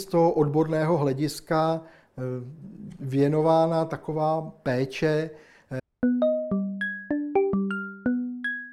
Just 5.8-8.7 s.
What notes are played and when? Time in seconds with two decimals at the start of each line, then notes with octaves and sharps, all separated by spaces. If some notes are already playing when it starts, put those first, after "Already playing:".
6.03 B3
6.22 D#5
6.51 G3
6.81 G#6
7.11 D4
7.35 G4
7.53 G3
7.71 F6
8.06 B3
8.44 G#6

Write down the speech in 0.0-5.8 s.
z toho odborného hlediska věnována taková péče,